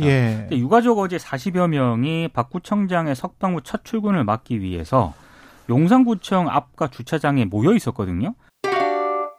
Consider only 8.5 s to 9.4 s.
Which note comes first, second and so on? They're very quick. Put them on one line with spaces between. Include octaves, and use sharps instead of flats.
G4 F#5 F#4 F5 D4